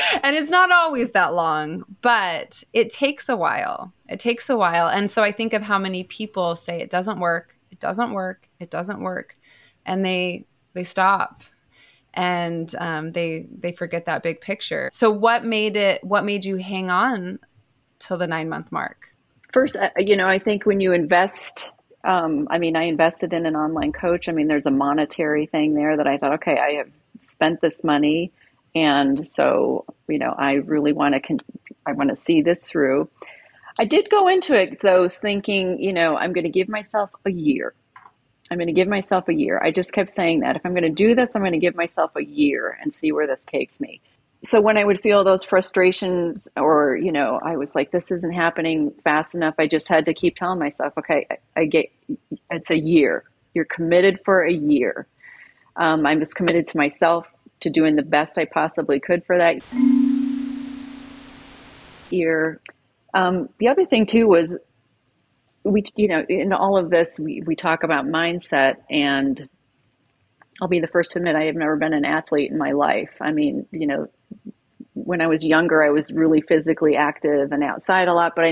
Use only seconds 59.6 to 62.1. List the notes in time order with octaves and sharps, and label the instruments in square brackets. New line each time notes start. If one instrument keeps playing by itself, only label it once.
[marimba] B3 C#4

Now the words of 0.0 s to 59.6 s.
And it's not always that long, but it takes a while. It takes a while. And so I think of how many people say it doesn't work, it doesn't work, it doesn't work, and they they stop and um, they they forget that big picture. So what made it? What made you hang on till the nine month mark? First, uh, you know, I think when you invest um, I mean, I invested in an online coach. I mean, there's a monetary thing there that I thought, okay, I have spent this money, and so you know, I really want to. Con- I want to see this through. I did go into it though, thinking, you know, I'm going to give myself a year. I'm going to give myself a year. I just kept saying that if I'm going to do this, I'm going to give myself a year and see where this takes me. So when I would feel those frustrations, or you know, I was like, this isn't happening fast enough. I just had to keep telling myself, okay, I, I get it's a year. You're committed for a year. Um, I was committed to myself to doing the best I possibly could for that